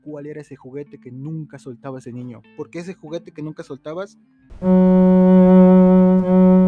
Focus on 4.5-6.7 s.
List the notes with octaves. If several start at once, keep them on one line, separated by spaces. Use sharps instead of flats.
F#3
F#3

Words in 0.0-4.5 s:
¿Cuál era ese juguete que nunca soltabas de niño? Porque ese juguete que nunca soltabas